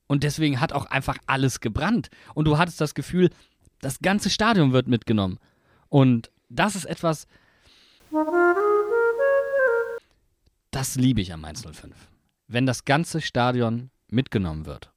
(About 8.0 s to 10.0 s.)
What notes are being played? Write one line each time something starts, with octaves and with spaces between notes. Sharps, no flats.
D#4
D#4
F4
G4
G#4
A#4
C#5
C#5
C5
A#4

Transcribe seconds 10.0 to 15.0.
das liebe ich am Mainz 05. Wenn das ganze Stadion mitgenommen wird.